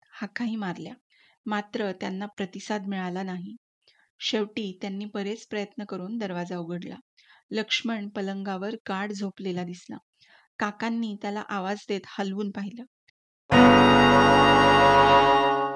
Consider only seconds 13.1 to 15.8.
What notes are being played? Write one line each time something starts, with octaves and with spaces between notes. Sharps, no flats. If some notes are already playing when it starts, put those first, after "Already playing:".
G1 C#3 B3 D4 A#5